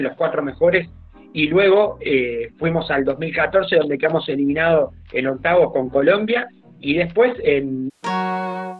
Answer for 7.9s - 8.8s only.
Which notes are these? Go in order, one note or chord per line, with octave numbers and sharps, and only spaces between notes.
F#3 F#4 A#4 C#5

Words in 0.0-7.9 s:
los cuatro mejores. Y luego eh, fuimos al 2014, donde quedamos eliminados en octavos con Colombia. Y después, en